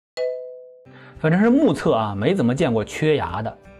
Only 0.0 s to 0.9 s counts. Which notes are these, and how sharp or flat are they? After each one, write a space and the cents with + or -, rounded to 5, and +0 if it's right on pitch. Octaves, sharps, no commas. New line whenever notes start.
B4 +35 D#5 +35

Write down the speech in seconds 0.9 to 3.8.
反正是目测啊，没怎么见过缺牙的，